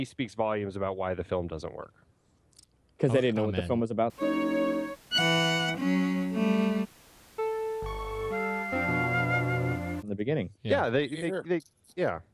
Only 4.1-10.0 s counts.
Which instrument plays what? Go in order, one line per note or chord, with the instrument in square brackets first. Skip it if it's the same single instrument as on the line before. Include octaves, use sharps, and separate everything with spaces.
[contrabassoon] F#1 [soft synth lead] D#4 [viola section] C#5
[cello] E3 F#5
F#3 C#4
G3 A3
[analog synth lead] A4
[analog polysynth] G1 C#6
[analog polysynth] G3 [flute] F5
[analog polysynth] F2 F3 D4 [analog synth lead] C4
[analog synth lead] B2